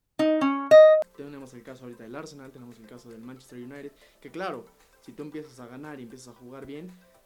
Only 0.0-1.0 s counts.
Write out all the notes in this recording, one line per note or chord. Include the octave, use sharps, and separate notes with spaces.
D#4
C#4
D#5